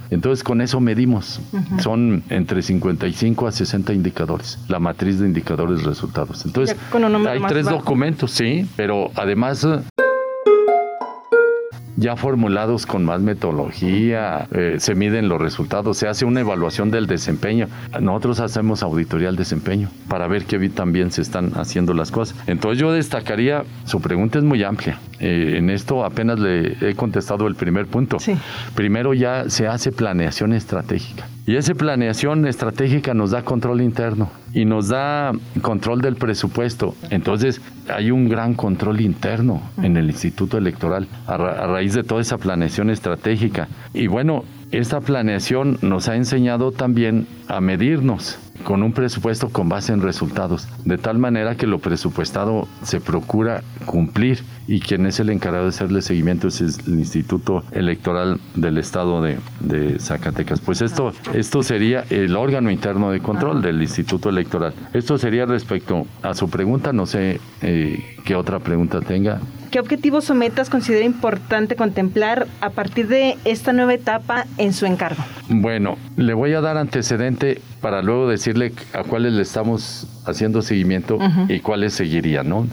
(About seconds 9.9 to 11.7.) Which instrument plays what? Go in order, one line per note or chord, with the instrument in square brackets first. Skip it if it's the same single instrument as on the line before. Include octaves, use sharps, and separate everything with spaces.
[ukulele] C5
G#4
F5
B5
A#4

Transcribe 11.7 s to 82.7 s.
ya formulados con más metodología, eh, se miden los resultados, se hace una evaluación del desempeño. Nosotros hacemos auditoría al desempeño para ver qué también se están haciendo las cosas. Entonces yo destacaría, su pregunta es muy amplia. Eh, en esto apenas le he contestado el primer punto. Primero ya se hace planeación estratégica. Y esa planeación estratégica nos da control interno y nos da control del presupuesto. Entonces hay un gran control interno en el Instituto Electoral a, a raíz de toda esa planeación estratégica. Y bueno, esta planeación nos ha enseñado también a medirnos con un presupuesto con base en resultados, de tal manera que lo presupuestado se procura cumplir y quien es el encargado de hacerle seguimiento es el Instituto Electoral del Estado de, Zacatecas. Pues esto, esto sería el órgano interno de control del Instituto Electoral. Esto sería respecto a su pregunta, no sé eh, qué otra pregunta tenga. ¿Qué objetivos o metas considera importante contemplar a partir de esta nueva etapa en su encargo? Bueno, le voy a dar para luego decirle a cuáles le estamos haciendo seguimiento y cuáles seguirían, ¿no?